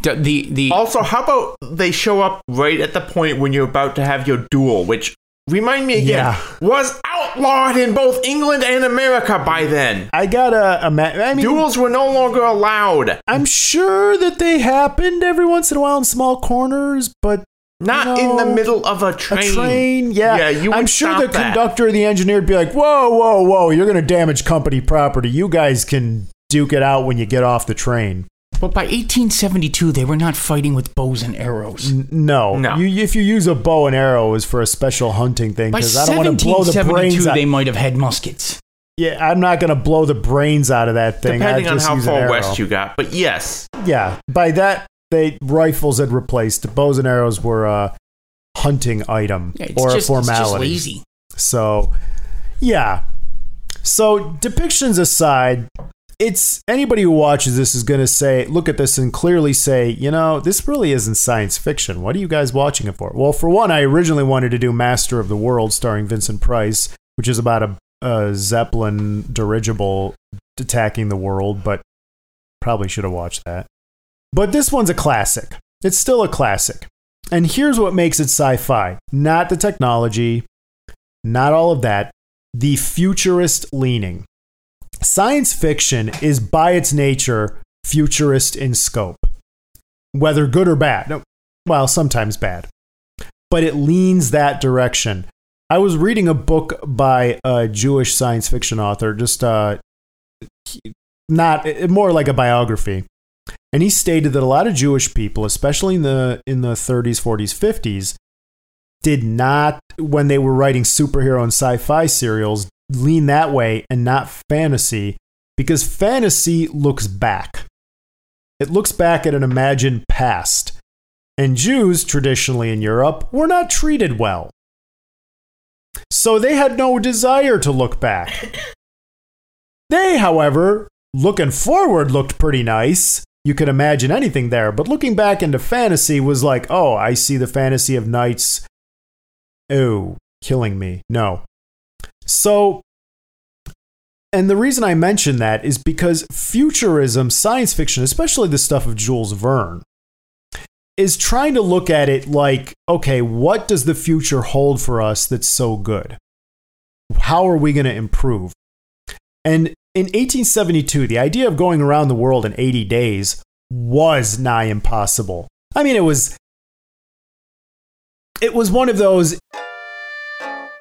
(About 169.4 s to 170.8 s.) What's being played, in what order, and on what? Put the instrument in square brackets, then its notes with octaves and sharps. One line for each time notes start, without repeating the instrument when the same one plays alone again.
[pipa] G#4 B4 F5 [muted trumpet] D5
[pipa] F3 A3 C#4